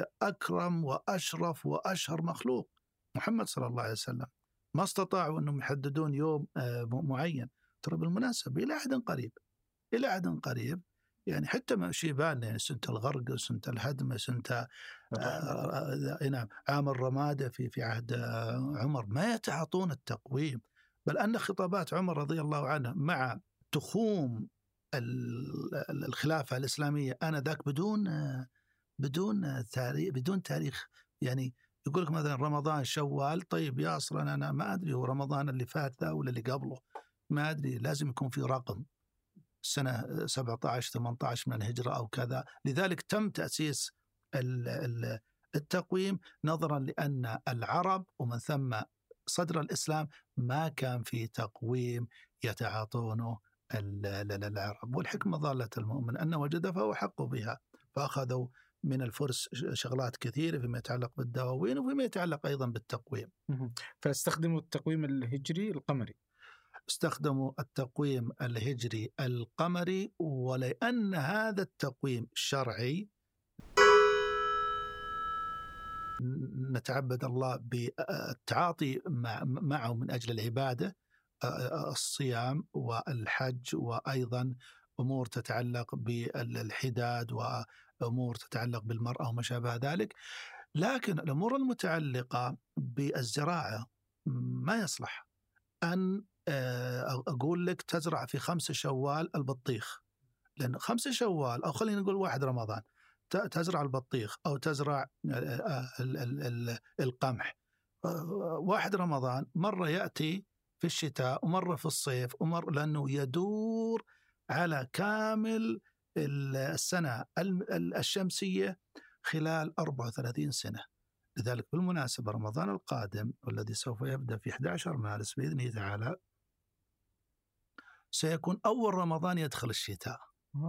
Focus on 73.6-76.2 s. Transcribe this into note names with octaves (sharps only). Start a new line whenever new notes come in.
G#4 B4 B5 C#6 E6 G#6